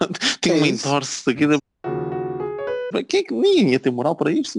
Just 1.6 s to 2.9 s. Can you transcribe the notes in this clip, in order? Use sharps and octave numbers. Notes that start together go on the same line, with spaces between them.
D#2 C#3 F3 F#4
F#4
G#4
C#5
B4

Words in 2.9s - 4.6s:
Quem é que ia ter moral para isto?